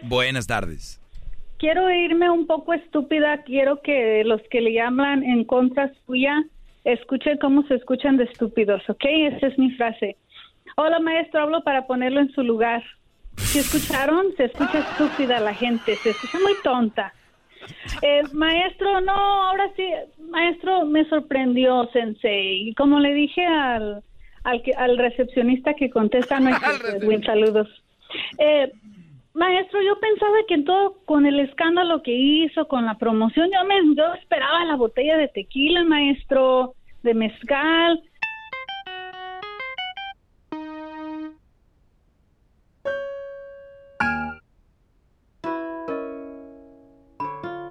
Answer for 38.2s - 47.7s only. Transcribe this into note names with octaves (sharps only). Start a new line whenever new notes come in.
A5
C5
G5
F#4
F#4
G#4
C5
F#5
G5
D#4
C#5 G6
D#2 G#5 F6 D7 E7
E4 F#4 B4
C#4 A#4 D#5
D3 C#5 B5
F4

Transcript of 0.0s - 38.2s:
Buenas tardes. Quiero irme un poco estúpida, quiero que los que le llaman en contra suya escuchen cómo se escuchan de estúpidos, ¿ok? Esa es mi frase. Hola, maestro, hablo para ponerlo en su lugar. ¿Se escucharon? Se escucha estúpida la gente, se escucha muy tonta. Eh, maestro, no, ahora sí, maestro, me sorprendió, Sensei. Y como le dije al, al, que, al recepcionista que contesta, no Edwin, saludos. Eh, maestro, yo pensaba que en todo, con el escándalo que hizo, con la promoción, yo, me, yo esperaba la botella de tequila, maestro, de mezcal.